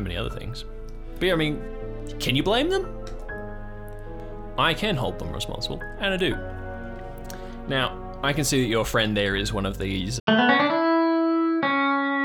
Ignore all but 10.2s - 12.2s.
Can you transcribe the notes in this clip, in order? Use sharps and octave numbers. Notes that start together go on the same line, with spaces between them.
A3
B3
C#4
D4
E4
C#4